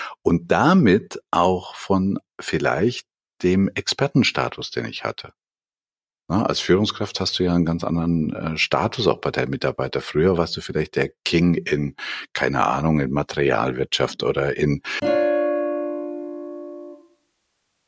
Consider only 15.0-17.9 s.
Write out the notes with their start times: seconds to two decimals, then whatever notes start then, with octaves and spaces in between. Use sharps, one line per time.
15.02 D4 F4 C#5